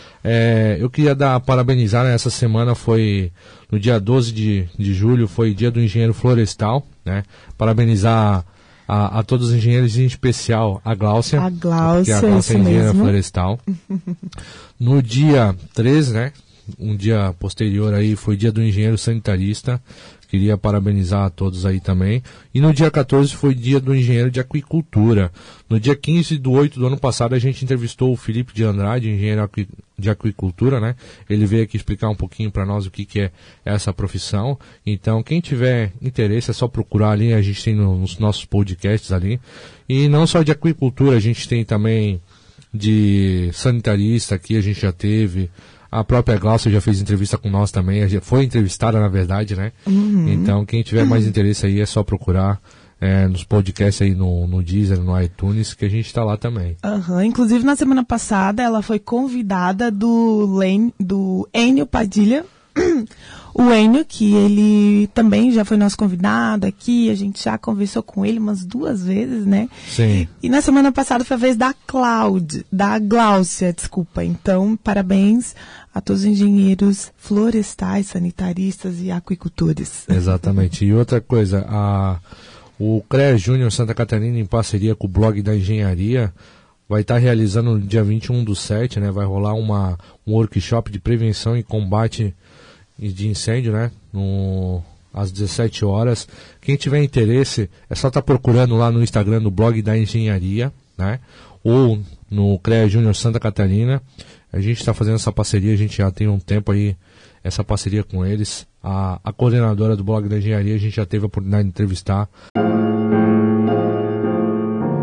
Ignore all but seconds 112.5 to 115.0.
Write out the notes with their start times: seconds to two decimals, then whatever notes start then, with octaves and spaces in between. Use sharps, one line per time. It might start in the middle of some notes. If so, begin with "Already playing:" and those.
112.55 A2 F3 G#3 F5
113.11 A2 F3 G#3
113.67 A2 F3 G#3 F5
114.23 A2 F3 G#3
114.80 D3 F3 A#3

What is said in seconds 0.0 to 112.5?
É, eu queria dar parabenizar, né, essa semana foi no dia 12 de, de julho, foi dia do engenheiro florestal, né? Parabenizar a, a todos os engenheiros, em especial a Gláucia. A Gláucia, a Gláucia é engenheira mesmo. florestal. no dia 13, né? Um dia posterior aí foi dia do engenheiro sanitarista, Queria parabenizar a todos aí também. E no dia 14 foi dia do engenheiro de aquicultura. No dia 15 do 8 do ano passado a gente entrevistou o Felipe de Andrade, engenheiro de aquicultura, né? Ele veio aqui explicar um pouquinho para nós o que, que é essa profissão. Então, quem tiver interesse é só procurar ali, a gente tem nos nossos podcasts ali. E não só de aquicultura, a gente tem também de sanitarista aqui, a gente já teve A própria Glaucia já fez entrevista com nós também, já foi entrevistada na verdade, né? Uhum. Então quem tiver mais interesse aí é só procurar é, nos podcasts aí no, no Deezer, no iTunes, que a gente está lá também. Uhum. Inclusive na semana passada ela foi convidada do, Len, do Enio Padilha. O Enio, que ele também já foi nosso convidado aqui, a gente já conversou com ele umas duas vezes, né? Sim. E na semana passada foi a vez da Cloud, da Gláucia, desculpa. Então, parabéns a todos os engenheiros florestais, sanitaristas e aquicultores. Exatamente. E outra coisa, a, o CREA Júnior Santa Catarina, em parceria com o blog da engenharia, vai estar realizando no dia 21 do 7, né? Vai rolar uma, um workshop de prevenção e combate de incêndio, né? No, às 17 horas. Quem tiver interesse, é só estar tá procurando lá no Instagram, no blog da engenharia, né? Ou no CREA Júnior Santa Catarina. A gente está fazendo essa parceria, a gente já tem um tempo aí, essa parceria com eles. A, a coordenadora do blog da engenharia, a gente já teve a oportunidade de entrevistar